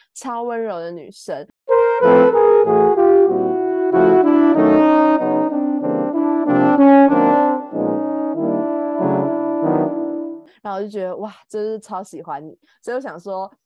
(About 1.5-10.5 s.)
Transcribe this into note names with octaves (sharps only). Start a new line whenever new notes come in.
A#4 C5
A2 F3 A3 C4 A4 B4
G#4 A#4
A2 E3 A3 F#4 G#4
F4 G4
A#2 G3 C4 E4 F#4
C#3 F3 A3 E4 F#4
D4 E4
D#3 F#3 A3 C#4 D#4
C#3 F#3 B3 C#4 D#4
C4 D4
C#3 E3 G3 A#3 C4 D4
D4 E4
C3 F3 A#3 C4 D4
C#4
D#3 F#3 A#3 C4 D4
A#2 F3 G#3 B3 C#4 D#4
D#3 G3 A#3 D4 E4
C#3 F#3 A3
D#3 F#3 B3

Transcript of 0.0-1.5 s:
超温柔的女生，